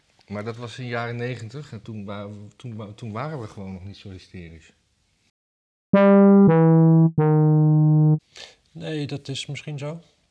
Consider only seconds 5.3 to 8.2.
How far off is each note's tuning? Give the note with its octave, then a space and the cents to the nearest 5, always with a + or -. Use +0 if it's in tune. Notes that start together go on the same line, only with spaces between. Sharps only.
G3 +20
E3 -25
D#3 -25